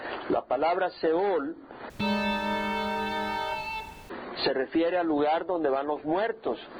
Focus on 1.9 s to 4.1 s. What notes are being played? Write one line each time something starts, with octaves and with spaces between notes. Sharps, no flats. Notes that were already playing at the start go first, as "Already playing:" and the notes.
G3 G#3 D#4 A4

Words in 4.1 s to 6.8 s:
se refiere al lugar donde van los muertos,